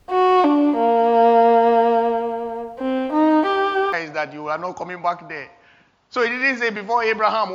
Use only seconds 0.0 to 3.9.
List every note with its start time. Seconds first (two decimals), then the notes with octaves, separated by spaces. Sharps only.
0.11 F#4
0.44 D4
0.78 A#3
2.79 C4
3.12 D#4
3.46 G4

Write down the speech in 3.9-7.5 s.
is that you are not coming back there. So he didn't say before Abraham